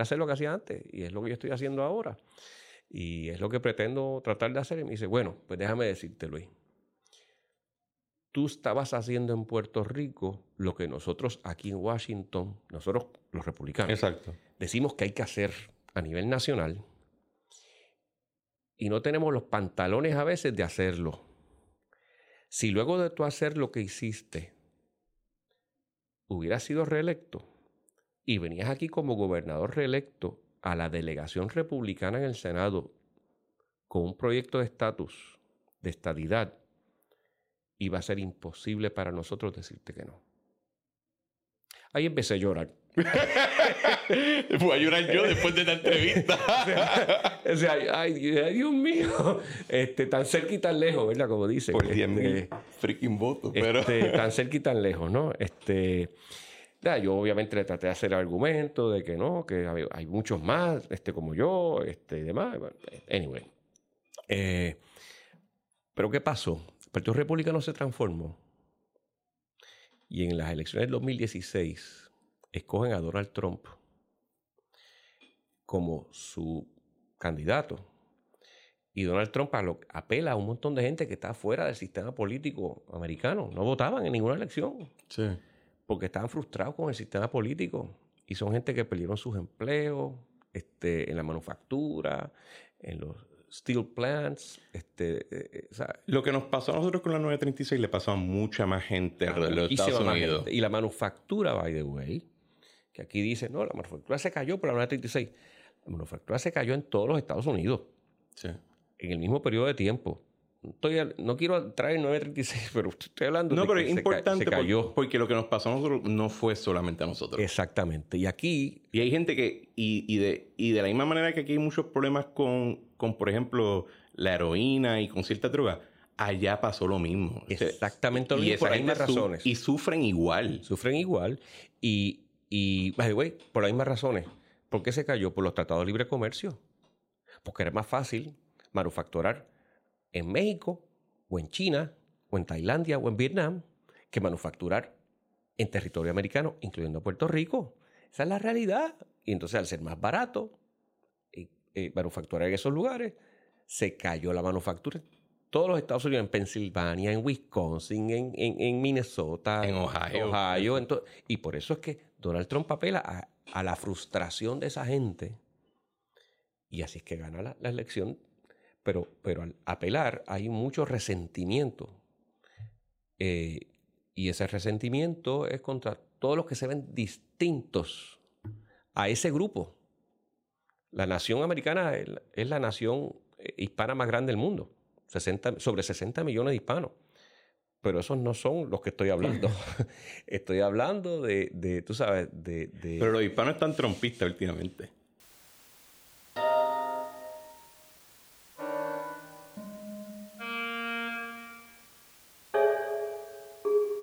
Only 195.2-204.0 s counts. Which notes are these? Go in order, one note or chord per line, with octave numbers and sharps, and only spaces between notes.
G#2 C3 D#5 F5 A5 A#5
D#3 C#4 D4 B4
G#3
A#3 A#4
G#4 A4 C#5 D5 E5 G#5
G#4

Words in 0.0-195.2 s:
hacer lo que hacía antes, y es lo que yo estoy haciendo ahora. Y es lo que pretendo tratar de hacer. Y me dice, bueno, pues déjame decirte, Luis tú estabas haciendo en Puerto Rico lo que nosotros aquí en Washington, nosotros los republicanos, Exacto. decimos que hay que hacer a nivel nacional y no tenemos los pantalones a veces de hacerlo. Si luego de tú hacer lo que hiciste hubieras sido reelecto y venías aquí como gobernador reelecto a la delegación republicana en el Senado con un proyecto de estatus, de estadidad, y va a ser imposible para nosotros decirte que no. Ahí empecé a llorar. Voy a llorar yo después de esta entrevista. o sea, ay, Dios mío. Este, tan cerca y tan lejos, ¿verdad? Como dice. Por 10 este, freaking votos. Pero... Este, tan cerca y tan lejos, ¿no? Este, yo obviamente le traté de hacer el argumento de que no, que hay, muchos más, este, como yo, este, y demás. Anyway. Eh, pero ¿qué pasó? Partido Republicano se transformó y en las elecciones del 2016 escogen a Donald Trump como su candidato. Y Donald Trump apela a un montón de gente que está fuera del sistema político americano. No votaban en ninguna elección. Sí. Porque estaban frustrados con el sistema político. Y son gente que perdieron sus empleos este, en la manufactura, en los steel plants. Este, eh, eh, lo que nos pasó a nosotros con la 936 le pasó a mucha más gente alrededor de los Estados Unidos. Y la manufactura, by the way, que aquí dice, no, la manufactura se cayó por la 936. La manufactura se cayó en todos los Estados Unidos. Sí. En el mismo periodo de tiempo no quiero traer 936, pero estoy hablando no, pero es importante Porque, lo que nos pasó a nosotros no fue solamente a nosotros. Exactamente. Y aquí... Y hay gente que... Y, de, y de la misma manera que aquí hay muchos problemas con, con, por ejemplo, la heroína y con ciertas drogas, allá pasó lo mismo. Exactamente lo mismo, por las mismas razones. Y sufren igual. Sufren igual. Y, y by the way, por las mismas razones. ¿Por qué se cayó? Por los tratados de libre comercio. Porque era más fácil manufacturar en México o en China o en Tailandia o en Vietnam que manufacturar en territorio americano, incluyendo Puerto Rico. Esa es la realidad. Y entonces al ser más barato eh, eh, manufacturar en esos lugares, se cayó la manufactura. Todos los Estados Unidos, en Pensilvania, en Wisconsin, en, Minnesota, en Ohio. Ohio y por eso es que Donald Trump apela a, la frustración de esa gente. Y así es que gana la elección pero, pero al apelar hay mucho resentimiento. Eh, y ese resentimiento es contra todos los que se ven distintos a ese grupo. La nación americana es la nación eh, hispana más grande del mundo, 60, sobre 60 millones de hispanos. Pero esos no son los que estoy hablando. estoy hablando de, tú sabes, de, Pero los hispanos están trompistas últimamente.